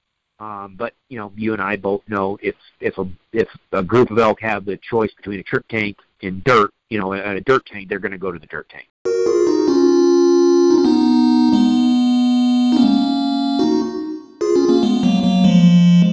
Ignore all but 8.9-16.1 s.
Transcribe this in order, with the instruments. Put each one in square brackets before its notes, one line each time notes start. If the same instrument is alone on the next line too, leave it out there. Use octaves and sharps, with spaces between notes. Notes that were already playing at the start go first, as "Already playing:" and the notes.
[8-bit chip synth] F#4 A#4
F4 G#4
D#4 F#4
C#4 F4
D#4
C#4
B3 D#4
G#3 B3
D#4
A#3 C#4
D#4 F#4
F4 G#4
C#4 F4
A#3 C#4
G#3 B3
F#3 A#3
F#3 A#3
F3 G#3